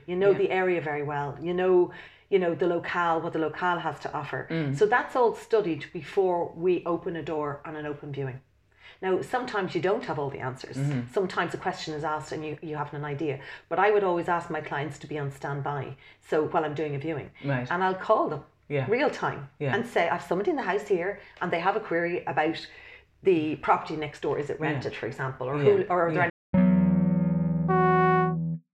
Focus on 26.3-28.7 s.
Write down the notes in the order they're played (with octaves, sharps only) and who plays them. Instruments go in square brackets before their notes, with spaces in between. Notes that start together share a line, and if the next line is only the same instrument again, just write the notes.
[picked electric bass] E3 B3 [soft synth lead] F#3
[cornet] F#4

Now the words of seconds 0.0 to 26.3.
You know Yeah. the area very well. You know, you know the locale, what the locale has to offer. Mm. So that's all studied before we open a door on an open viewing. Now, sometimes you don't have all the answers. Mm-hmm. Sometimes a question is asked and you, you haven't an idea. But I would always ask my clients to be on standby. So while I'm doing a viewing. Right. And I'll call them Yeah. real time Yeah. and say, I have somebody in the house here and they have a query about the property next door. Is it rented, for example? Or, who, or are there Yeah.